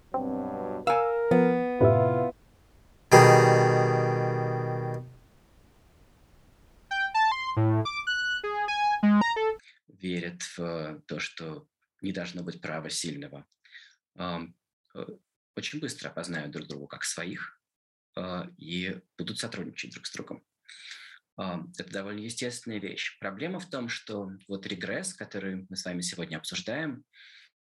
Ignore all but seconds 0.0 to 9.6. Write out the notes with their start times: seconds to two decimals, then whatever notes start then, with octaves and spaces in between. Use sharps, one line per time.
0.14 G2 B2 F#3 C4
0.87 A#4 F5 G#5 E6
1.31 F3 B3
1.81 F#2 A2 C3 E4 F4 B4 E5
3.12 B2 D#3 G3 G#4
6.91 G5
7.14 A5
7.31 C6
7.57 A2
7.85 D6
8.07 F#6
8.44 G#4
8.68 G#5
9.03 G#3
9.21 A#5
9.36 A4